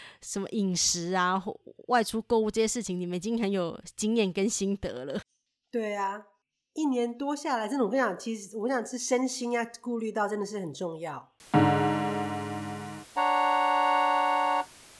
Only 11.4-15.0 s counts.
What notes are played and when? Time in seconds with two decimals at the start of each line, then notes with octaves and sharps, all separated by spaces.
11.54 G#2 D3
13.17 D4 C#5 F#5 A#5